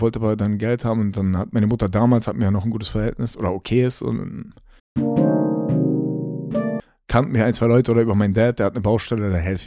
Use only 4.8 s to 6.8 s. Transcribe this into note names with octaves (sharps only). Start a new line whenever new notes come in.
C#3 A#3 D4
D#3 F#3 A3 C#4 D#4 C5
C3 D#3 F#3
A3 A#3 D5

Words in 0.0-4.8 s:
wollte aber dann Geld haben und dann hat meine Mutter damals, hat mir ja noch ein gutes Verhältnis oder okayes und